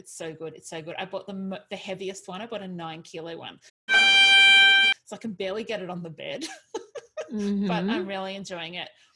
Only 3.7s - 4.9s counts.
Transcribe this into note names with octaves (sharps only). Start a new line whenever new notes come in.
G5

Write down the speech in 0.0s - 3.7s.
It's so good. It's so good. I bought the, the heaviest one. I bought a nine kilo one.